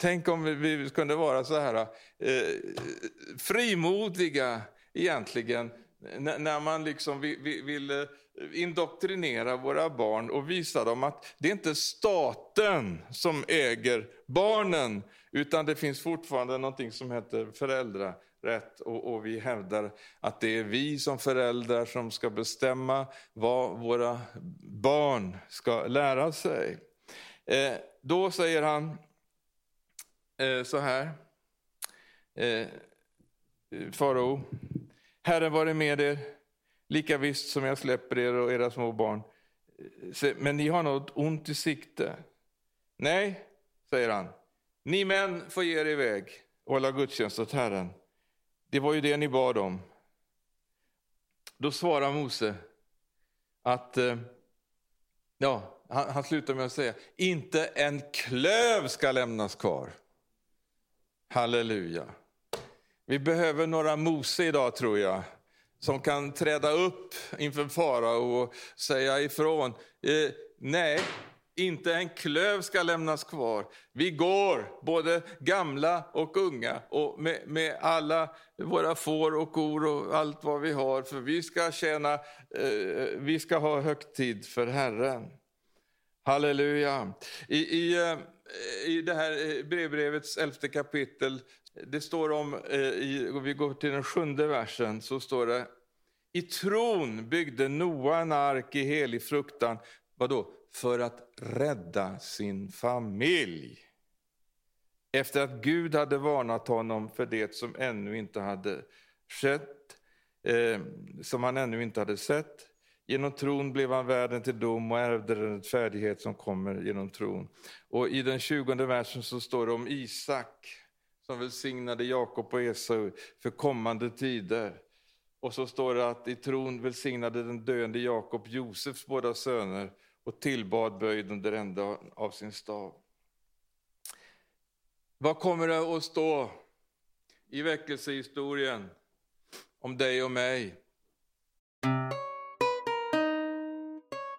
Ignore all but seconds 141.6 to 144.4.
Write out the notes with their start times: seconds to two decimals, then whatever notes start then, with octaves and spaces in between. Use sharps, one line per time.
141.83 C3
142.11 C#5
142.61 B4
142.87 A#4
143.13 D#4
144.12 C#5